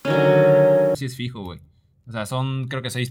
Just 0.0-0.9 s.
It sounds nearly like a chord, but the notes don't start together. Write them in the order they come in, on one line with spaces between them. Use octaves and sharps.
C#4 D#3 F#3 D3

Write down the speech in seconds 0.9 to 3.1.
sí es fijo, güey. O sea, son creo que 6